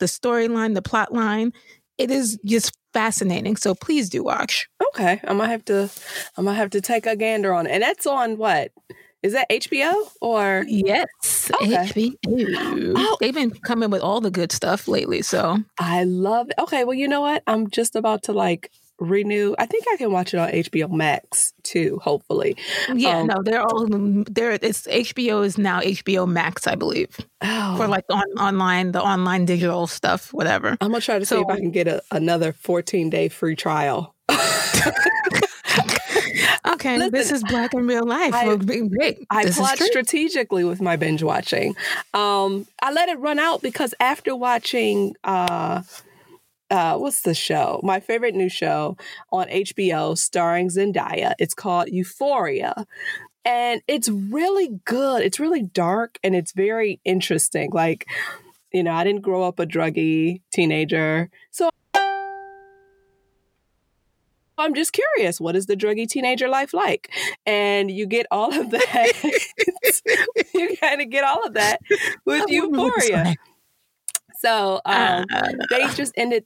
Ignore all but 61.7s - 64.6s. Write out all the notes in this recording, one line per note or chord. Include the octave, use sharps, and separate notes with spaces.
G4 G5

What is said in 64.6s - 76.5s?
I'm just curious, what is the druggy teenager life like? And you get all of that. you kind of get all of that with Euphoria. So um, uh, they just ended